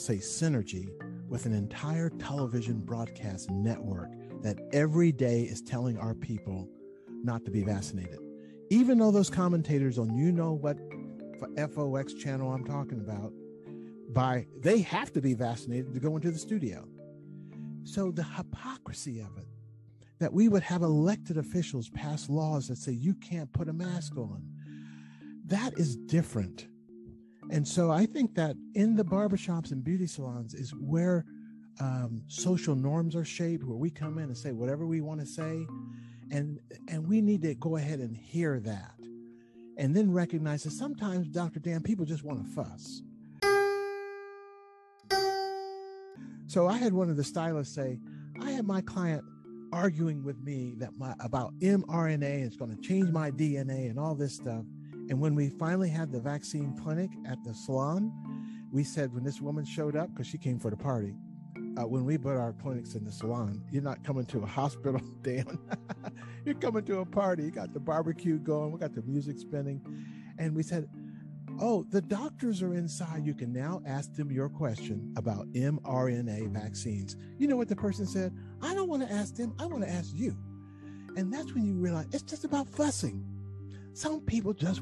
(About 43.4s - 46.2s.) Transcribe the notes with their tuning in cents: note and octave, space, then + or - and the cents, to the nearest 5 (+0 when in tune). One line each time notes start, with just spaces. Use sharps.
G4 +40
G4 -25